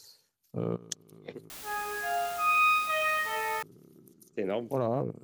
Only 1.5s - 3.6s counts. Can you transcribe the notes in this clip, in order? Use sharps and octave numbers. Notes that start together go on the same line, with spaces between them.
G#4
F5
D#6
D#5
A4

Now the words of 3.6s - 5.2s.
c'est énorme. Voilà,